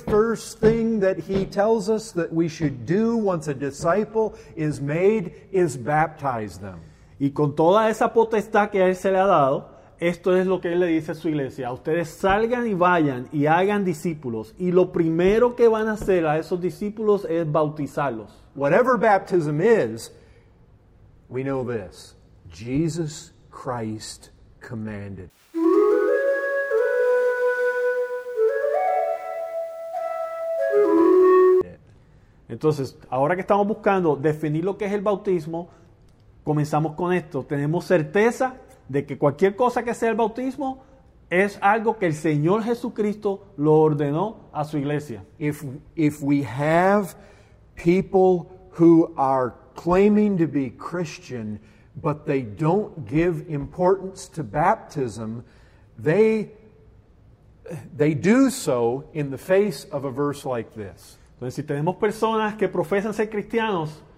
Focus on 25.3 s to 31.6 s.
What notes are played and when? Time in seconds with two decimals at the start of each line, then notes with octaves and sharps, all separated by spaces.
25.55 E4
25.64 F#4
25.74 G#4
25.91 B4
26.08 C#5
26.26 C#5
26.71 A4
26.78 B4
28.36 A4
28.49 C#5
28.62 D5
28.75 F#5
28.88 E5
29.93 F#5
29.97 E5
30.58 C#5
30.72 G#4
30.85 E4
30.98 F#4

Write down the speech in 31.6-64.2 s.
it. Entonces, ahora que estamos buscando definir lo que es el bautismo, comenzamos con esto. Tenemos certeza de que cualquier cosa que sea el bautismo es algo que el Señor Jesucristo lo ordenó a su iglesia. If, if we have people who are claiming to be Christian, but they don't give importance to baptism, they, they do so in the face of a verse like this. Entonces, si tenemos personas que profesan ser cristianos,